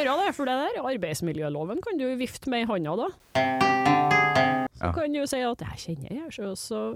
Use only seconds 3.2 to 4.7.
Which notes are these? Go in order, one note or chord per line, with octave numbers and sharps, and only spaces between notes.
C3
G4
D3
G#4
C3